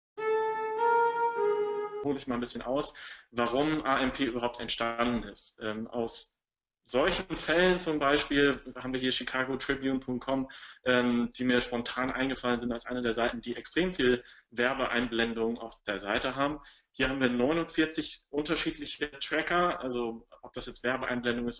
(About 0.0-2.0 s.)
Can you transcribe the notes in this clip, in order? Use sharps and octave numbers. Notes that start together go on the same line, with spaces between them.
A4
A#4
G#4